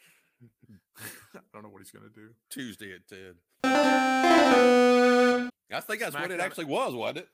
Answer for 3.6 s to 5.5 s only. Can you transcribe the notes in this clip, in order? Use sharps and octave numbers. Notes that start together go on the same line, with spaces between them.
C4
D4
C4
F4
E4
D4
C4
B3